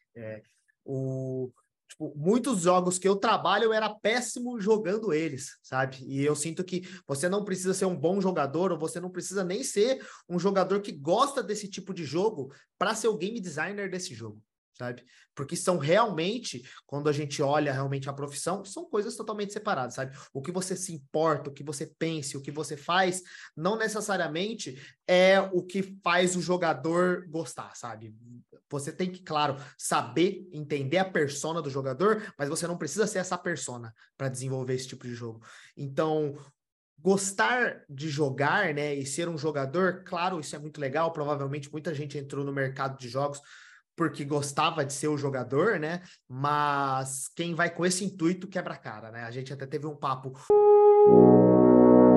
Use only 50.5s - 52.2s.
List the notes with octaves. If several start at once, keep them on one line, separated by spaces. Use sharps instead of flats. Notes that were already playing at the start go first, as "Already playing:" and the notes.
Already playing: G#4
B1 B2 F#3